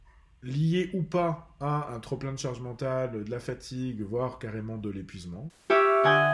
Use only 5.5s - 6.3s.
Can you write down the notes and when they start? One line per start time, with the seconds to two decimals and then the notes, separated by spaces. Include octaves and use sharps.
5.70 G4 C#5 E5 D6 F6
6.04 D3 F#5 G#5 D#6 G6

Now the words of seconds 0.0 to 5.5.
lié ou pas à un trop plein de charge mentale, de la fatigue, voire carrément de l'épuisement.